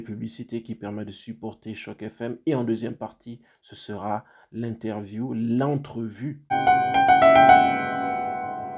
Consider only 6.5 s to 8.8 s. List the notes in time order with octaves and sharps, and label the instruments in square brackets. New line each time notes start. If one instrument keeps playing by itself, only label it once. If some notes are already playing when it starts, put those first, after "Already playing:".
Already playing: [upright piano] F#5 G5
F#5
G5
F#5
E5
G5
F#5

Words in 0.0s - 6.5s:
publicités qui permettent de supporter Choc FM, et en deuxième partie, ce sera l'interview, l'entrevue,